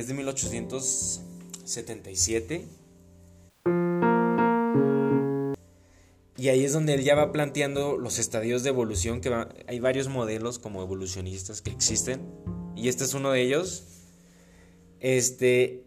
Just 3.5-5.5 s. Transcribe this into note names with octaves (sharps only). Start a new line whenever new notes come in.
F3
A#3
A#3
C#3
C#3